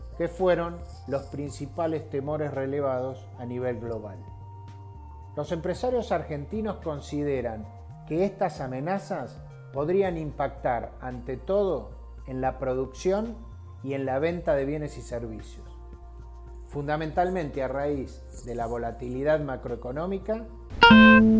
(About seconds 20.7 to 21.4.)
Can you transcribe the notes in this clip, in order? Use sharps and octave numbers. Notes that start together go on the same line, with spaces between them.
A#4
A3 C5